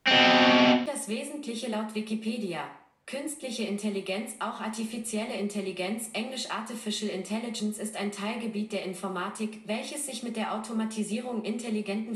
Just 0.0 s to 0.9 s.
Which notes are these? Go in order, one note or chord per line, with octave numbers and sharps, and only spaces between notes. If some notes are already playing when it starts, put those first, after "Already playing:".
B2 C4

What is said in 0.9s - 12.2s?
das Wesentliche laut Wikipedia. Künstliche Intelligenz, auch artifizielle Intelligenz, englisch Artificial Intelligence, ist ein Teilgebiet der Informatik, welches sich mit der Automatisierung intelligenten